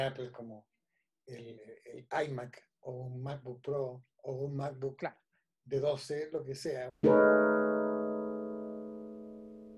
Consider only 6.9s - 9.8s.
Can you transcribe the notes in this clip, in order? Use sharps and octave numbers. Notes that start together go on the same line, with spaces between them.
A3 D#4 G#4 A#4 B4 C#5